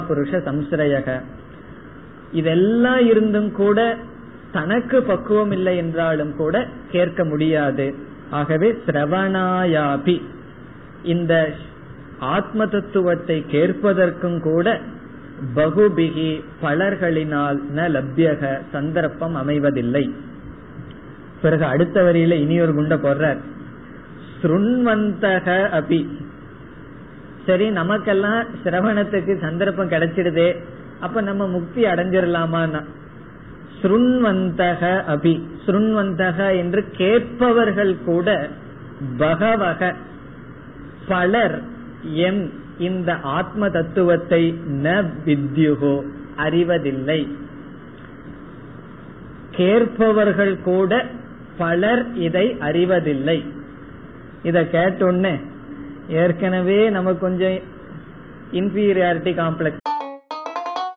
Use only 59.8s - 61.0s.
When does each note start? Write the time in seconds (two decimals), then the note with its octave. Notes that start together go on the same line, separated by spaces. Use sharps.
59.86 D4
60.00 C#4
60.31 D#4
60.46 E4
60.56 F4
60.66 F4
60.76 F#4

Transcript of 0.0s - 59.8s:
புருஷ சம்சிரயக இதெல்லாம் இருந்தும் கூட தனக்கு பக்குவம் இல்லை என்றாலும் கூட கேட்க முடியாது. ஆகவே சிரவணாயாபி. இந்த ஆத்ம தத்துவத்தை கேட்பதற்கும் கூட பகுபிகி பலர்களினால் ந லப்யக சந்தர்ப்பம் அமைவதில்லை. பிறகு அடுத்த வரியில இனி ஒரு குண்ட போடுறார். ஸ்ருண்வந்தக அபி. சரி நமக்கெல்லாம் சிரவணத்துக்கு சந்தர்ப்பம் கிடைச்சிடுதே. அப்ப நம்ம முக்தி அடைஞ்சிடலாமா ஸ்ருண்வந்தக அபி. ஸ்ருண்வந்தக என்று கேட்பவர்கள் கூட பகவக. பலர் எம் இந்த ஆத்ம தத்துவத்தை ந வித்யுகோ அறிவதில்லை. கேட்பவர்கள் கூட பலர் இதை அறிவதில்லை. இத கேட்டோன்னு ஏற்கனவே நமக்கு கொஞ்சம் இன்பீரியாரிட்டி காம்ப்ளெக்ஸ்